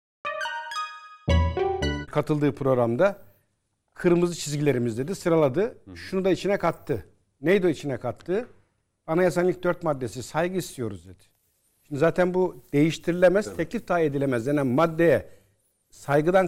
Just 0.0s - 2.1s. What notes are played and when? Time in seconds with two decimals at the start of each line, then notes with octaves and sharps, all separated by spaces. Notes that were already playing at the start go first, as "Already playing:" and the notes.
0.25 D5 D#5
0.41 A#5 F#6 G6
0.71 D#6 G#6
1.28 A#1 E2 C#5 B5
1.57 F#4 G4
1.81 D2 D3 B5 F#6